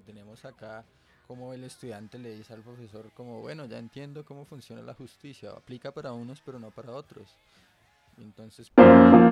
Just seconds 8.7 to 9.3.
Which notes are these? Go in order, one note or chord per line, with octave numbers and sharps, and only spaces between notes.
F#2 F3 A#3 C5
F3 A#3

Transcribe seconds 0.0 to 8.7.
tenemos acá como el estudiante le dice al profesor como, bueno, ya entiendo cómo funciona la justicia, aplica para unos pero no para otros. Entonces,